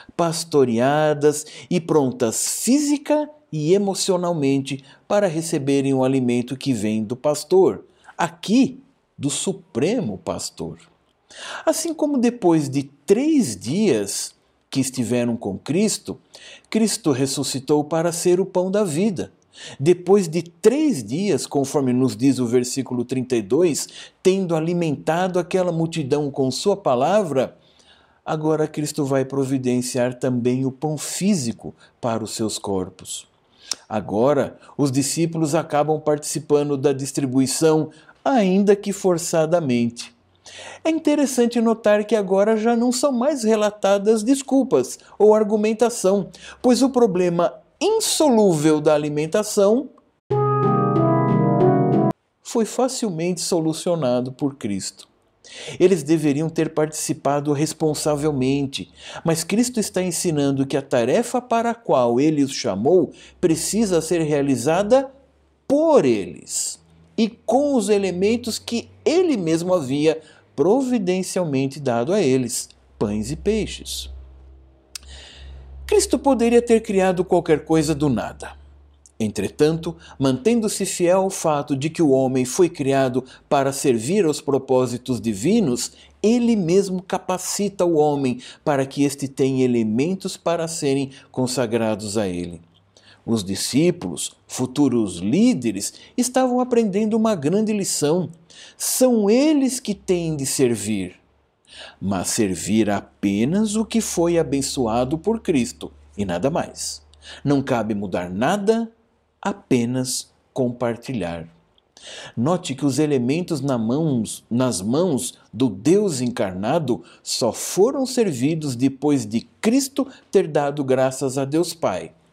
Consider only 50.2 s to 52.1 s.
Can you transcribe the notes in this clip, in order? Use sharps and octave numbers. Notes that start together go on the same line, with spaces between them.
C3 G#4
D#3 G3 A#3 G4
C3 E4
D#3 G3 A#3
C#3 F#4
G#3 E4